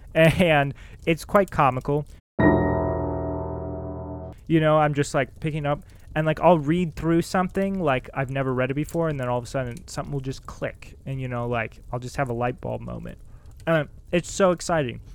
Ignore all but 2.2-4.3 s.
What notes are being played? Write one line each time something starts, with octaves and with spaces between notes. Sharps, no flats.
E1 A#1 G2 A#6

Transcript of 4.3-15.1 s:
You know, I'm just like picking up and like I'll read through something like I've never read it before, and then all of a sudden something will just click, and you know, like I'll just have a light bulb moment. It's so exciting.